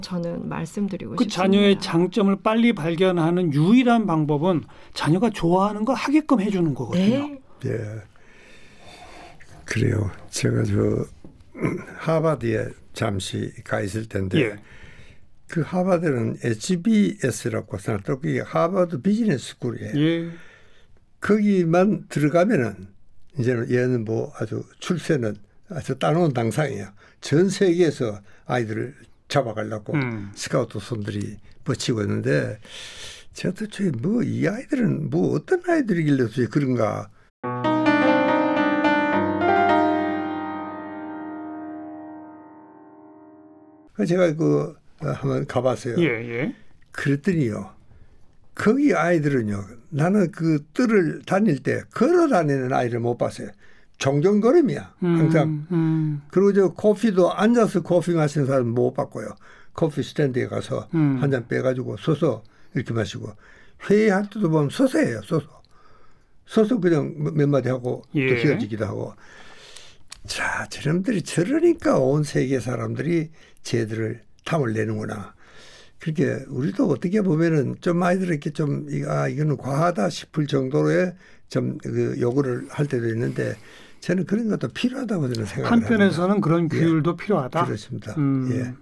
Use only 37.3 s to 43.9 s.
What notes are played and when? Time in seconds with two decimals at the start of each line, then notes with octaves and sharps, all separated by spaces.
37.44 B2
37.64 D#4
37.86 D4
38.02 C4
38.07 D4
38.28 D#4
38.56 D4
38.84 D4
39.12 G2 F3 D#4
39.41 F4
39.48 G4
39.56 F4
39.69 D#4